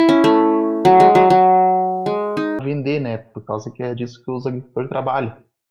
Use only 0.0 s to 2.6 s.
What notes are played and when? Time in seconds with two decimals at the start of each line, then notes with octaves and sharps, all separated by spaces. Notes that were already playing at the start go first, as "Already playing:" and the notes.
Already playing: E4
0.09 C#4
0.24 A3
0.85 F#3
1.00 G#3
1.15 F#3
1.30 F#3
2.06 G#3
2.37 D#4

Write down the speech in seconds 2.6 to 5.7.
vender, né? Por causa que é disso que os agricultores trabalham.